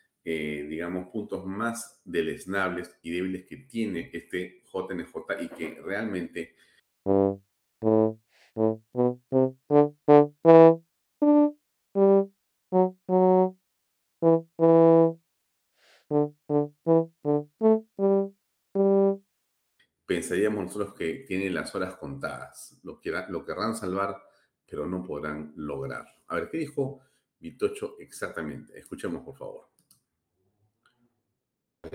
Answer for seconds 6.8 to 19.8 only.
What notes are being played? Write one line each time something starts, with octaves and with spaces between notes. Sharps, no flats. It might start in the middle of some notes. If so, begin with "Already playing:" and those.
G2
A2
A2
B2
C3
D3
D3
E3
D4
G3
F#3
F#3
E3
E3
D3
D3
E3
D3
A3
G3
G3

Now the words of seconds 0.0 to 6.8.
eh, digamos, puntos más deleznables y débiles que tiene este JNJ y que realmente